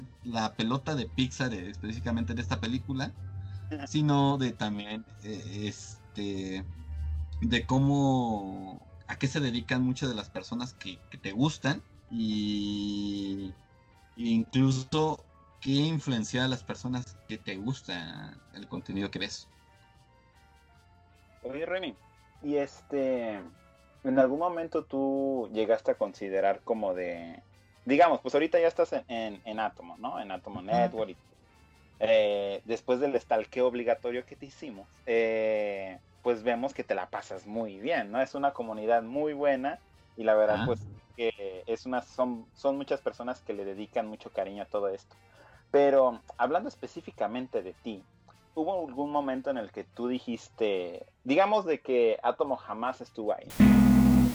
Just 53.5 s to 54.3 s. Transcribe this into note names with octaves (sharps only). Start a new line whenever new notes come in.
C2 G#3 B3